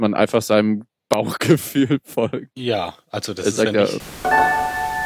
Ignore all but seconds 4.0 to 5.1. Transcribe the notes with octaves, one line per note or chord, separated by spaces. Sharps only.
F#5
A5
F#5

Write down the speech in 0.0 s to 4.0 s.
man einfach seinem Bauchgefühl folgen. Ja, also das Er ist ja ja,